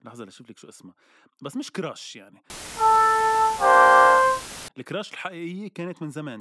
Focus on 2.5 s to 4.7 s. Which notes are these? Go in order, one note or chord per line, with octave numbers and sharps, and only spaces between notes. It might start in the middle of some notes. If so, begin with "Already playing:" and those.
A4
A#3 D4 G4 C5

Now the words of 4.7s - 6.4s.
ال crush الحقيقية كانت من زمان.